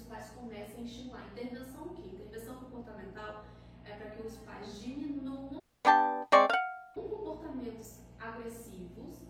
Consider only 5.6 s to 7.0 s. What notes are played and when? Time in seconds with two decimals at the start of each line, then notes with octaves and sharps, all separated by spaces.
5.85 B3 D4 G4 A5
6.32 G#3 C4 D5 C#6
6.50 F5 F#5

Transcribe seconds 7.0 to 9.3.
comportamentos agressivos,